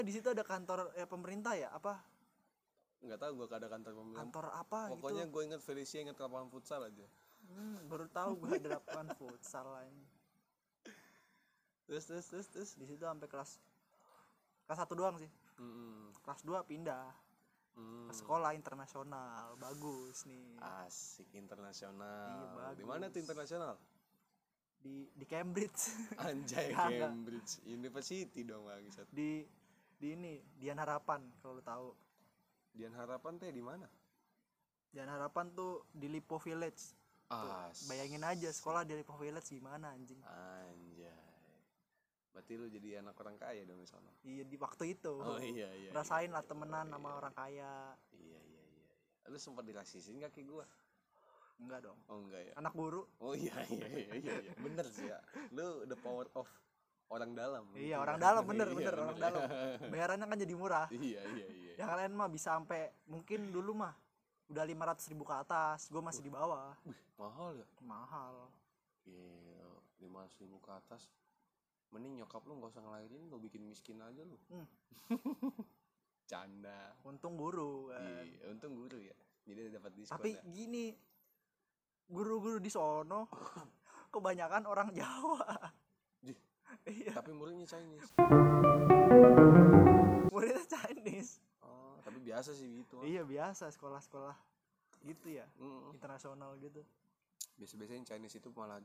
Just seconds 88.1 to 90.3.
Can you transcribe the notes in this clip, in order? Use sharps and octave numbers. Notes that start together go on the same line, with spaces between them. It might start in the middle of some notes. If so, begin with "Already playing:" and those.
F4
D3
D5
F#4
B3
D#5
D#3
F3
G2
F#4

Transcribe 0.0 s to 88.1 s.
di situ ada kantor ya pemerintah ya apa Nggak tahu gua ada kantor pemerintah. kantor apa Pokoknya gitu gue ingat Felicia ingat lapangan futsal aja. Hmm, baru tahu gue ada lapangan futsal lain. Terus terus terus terus. Di situ sampai kelas kelas satu doang sih. Mm-mm. Kelas 2 pindah Hmm. ke sekolah internasional. Bagus nih. Asik internasional. Iya, Di mana tuh internasional? Di di Cambridge. Anjay. Cambridge University dong bangsat. di di ini Dian Harapan kalau lu tahu. Dian Harapan teh di mana? Dian Harapan tuh di Lipo Village. Tuh, bayangin aja sekolah di Lipo Village gimana anjing. Anjay. Berarti lu jadi anak orang kaya dong di sana. Iya di waktu itu. Oh iya iya. Rasain iya, lah iya, temenan iya, sama iya. orang kaya. Iya iya iya. iya. Lu sempat dirasisin gak kayak gua? Enggak dong. Oh enggak ya. Anak guru. Oh iya iya iya iya. iya. Bener sih ya. Lu the power of orang dalam. Iya, ya. orang dalam bener Iya, bener orang ya. dalam. Bayarannya kan jadi murah. Iya iya iya. yang lain mah bisa sampai mungkin dulu mah udah 500 ribu ke atas gue masih di bawah Wih, mahal ya? mahal Iya, lima ribu ke atas. Mending nyokap lu nggak usah ngelahirin, lu bikin miskin aja lu. Hmm. Canda. untung guru kan. Iya, untung guru ya. Jadi dapat diskon tapi ya. gini guru-guru di sono kebanyakan orang Jawa iya Tapi muridnya Chinese.